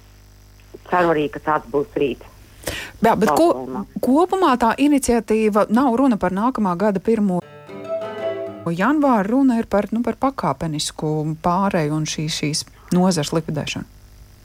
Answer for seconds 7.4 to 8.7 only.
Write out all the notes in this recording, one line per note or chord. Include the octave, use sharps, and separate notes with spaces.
D3
D2 G3
E5
G#3 A3 B3
E4 G4 C#5
G#2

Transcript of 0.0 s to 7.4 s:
Ceru arī, ka tāds būs rīt. Jā, bet ko, kopumā tā iniciatīva nav runa par nākamā gada 1.